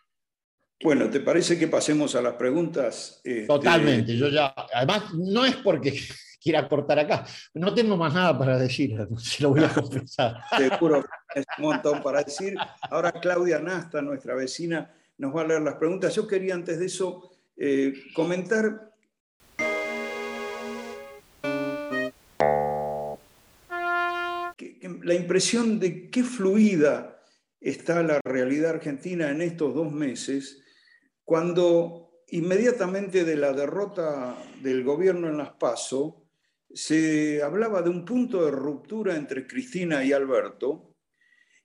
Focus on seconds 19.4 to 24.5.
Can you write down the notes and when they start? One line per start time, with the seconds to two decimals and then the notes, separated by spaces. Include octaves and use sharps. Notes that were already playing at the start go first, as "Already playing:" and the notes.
19.59 A#3 D#4 G#4 B4 C#5 C7
21.44 C#3 D4
21.91 C3 D#5
22.40 D2
23.72 F4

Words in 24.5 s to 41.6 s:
la impresión de qué fluida está la realidad argentina en estos dos meses, cuando inmediatamente de la derrota del gobierno en las PASO, se hablaba de un punto de ruptura entre Cristina y Alberto,